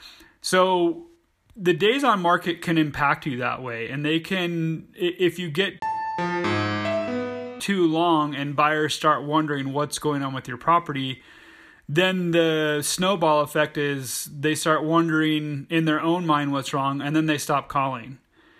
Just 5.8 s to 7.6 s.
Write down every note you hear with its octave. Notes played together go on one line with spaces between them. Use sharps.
A5
F3
G#2
E5
B3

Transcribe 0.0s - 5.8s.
So the days on market can impact you that way and they can if you get